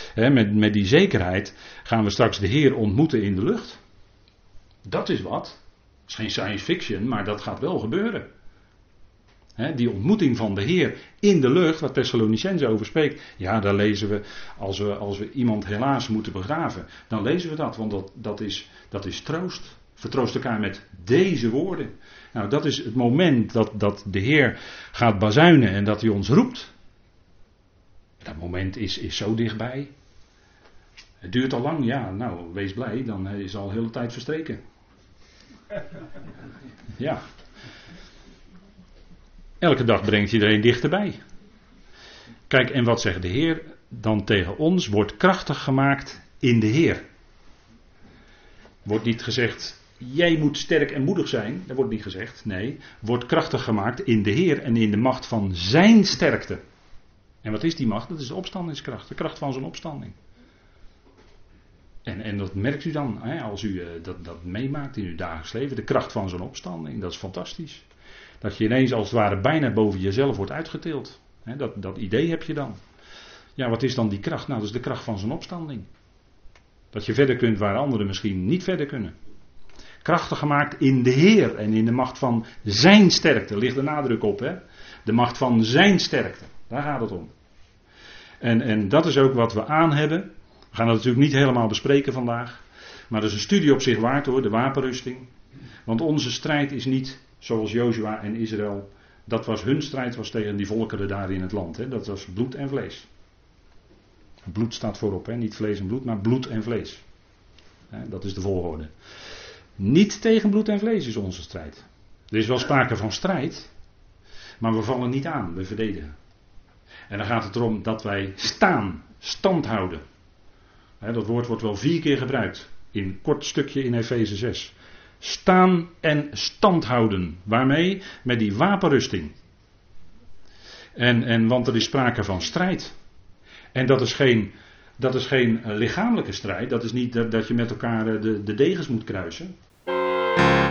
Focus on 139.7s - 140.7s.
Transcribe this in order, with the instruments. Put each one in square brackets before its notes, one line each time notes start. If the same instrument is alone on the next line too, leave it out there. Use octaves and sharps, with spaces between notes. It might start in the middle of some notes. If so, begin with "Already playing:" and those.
[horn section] F#2 C5
[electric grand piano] C#2 F3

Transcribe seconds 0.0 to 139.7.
hè, met, met die zekerheid, gaan we straks de Heer ontmoeten in de lucht. Dat is wat. Het is geen science fiction, maar dat gaat wel gebeuren die ontmoeting van de Heer in de lucht, wat Thessalonicense over spreekt. Ja, daar lezen we als, we, als we iemand helaas moeten begraven, dan lezen we dat, want dat, dat, is, dat is troost. Vertroost elkaar met deze woorden. Nou, dat is het moment dat, dat de Heer gaat bazuinen en dat hij ons roept. Dat moment is, is zo dichtbij. Het duurt al lang, ja, nou, wees blij, dan is al de tijd verstreken. Ja, Elke dag brengt iedereen dichterbij. Kijk, en wat zegt de Heer dan tegen ons? Wordt krachtig gemaakt in de Heer. Wordt niet gezegd, jij moet sterk en moedig zijn. Dat wordt niet gezegd. Nee, wordt krachtig gemaakt in de Heer en in de macht van zijn sterkte. En wat is die macht? Dat is de opstandingskracht, de kracht van zijn opstanding. En, en dat merkt u dan, hè, als u uh, dat, dat meemaakt in uw dagelijks leven, de kracht van zijn opstanding. Dat is fantastisch. Dat je ineens als het ware bijna boven jezelf wordt uitgeteeld. dat, dat idee heb je dan. Ja, wat is dan die kracht? Nou, dat is de kracht van zijn opstanding. Dat je verder kunt waar anderen misschien niet verder kunnen. Krachtig gemaakt in de Heer en in de macht van zijn sterkte. Ligt de nadruk op, hè? De macht van zijn sterkte. Daar gaat het om. En, en dat is ook wat we aan hebben. We gaan dat natuurlijk niet helemaal bespreken vandaag. Maar dat is een studie op zich waard hoor, de wapenrusting. Want onze strijd is niet zoals Jozua en Israël. Dat was hun strijd was tegen die volkeren daar in het land. Hè? Dat was bloed en vlees. Bloed staat voorop, hè? niet vlees en bloed, maar bloed en vlees. Dat is de volgorde. Niet tegen bloed en vlees is onze strijd. Er is wel sprake van strijd, maar we vallen niet aan, we verdedigen. En dan gaat het erom dat wij staan, stand houden. Dat woord wordt wel vier keer gebruikt in een kort stukje in Efeze 6. Staan en stand houden. Waarmee? Met die wapenrusting. En, en want er is sprake van strijd. En dat is geen, dat is geen eh, lichamelijke strijd. Dat is niet dat, dat je met elkaar eh, de, de degens moet kruisen.